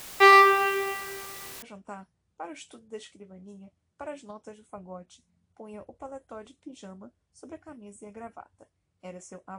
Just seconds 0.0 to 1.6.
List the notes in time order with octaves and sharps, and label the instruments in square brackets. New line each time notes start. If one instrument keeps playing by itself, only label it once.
[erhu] G4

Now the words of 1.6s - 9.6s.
jantar, para o estudo da escrivaninha, para as notas do fagote, punha o paletó de pijama sobre a camisa e a gravata. Era seu à